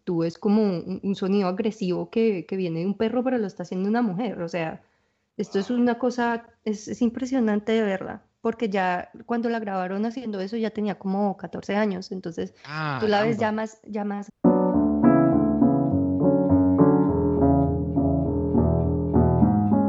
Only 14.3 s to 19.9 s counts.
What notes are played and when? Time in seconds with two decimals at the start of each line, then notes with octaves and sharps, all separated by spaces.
14.44 F#3 B3 D4
14.74 D2
15.03 C#3 E3 B3 E4
15.32 D2
15.61 C#3 E3 B3 E4
15.91 F#2
16.20 D3 F#3 C#4
16.49 F#2
16.78 D3 F#3 C#4
17.08 E1
17.37 E2 C#3
17.67 E1
17.96 E2 C#3
18.25 E1
18.54 E2 B2
18.84 E1
19.13 E2 B2
19.42 G#2
19.71 G#3 C#4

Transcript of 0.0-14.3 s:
tú ves como un, un sonido agresivo que, que viene de un perro, pero lo está haciendo una mujer. O sea, esto es una cosa, es, es impresionante de verla, porque ya cuando la grabaron haciendo eso ya tenía como 14 años, entonces Ah, Tú la ves ya más, ya más